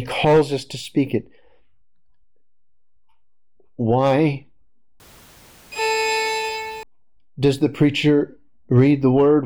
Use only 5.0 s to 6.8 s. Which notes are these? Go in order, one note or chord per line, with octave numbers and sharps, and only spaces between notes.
A4 D#7